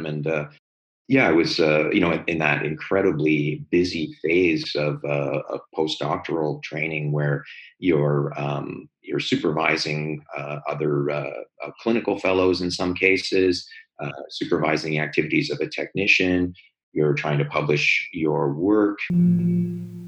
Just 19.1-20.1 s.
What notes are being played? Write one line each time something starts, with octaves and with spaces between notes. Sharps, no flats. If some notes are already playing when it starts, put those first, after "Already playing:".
Already playing: F3
A2
F3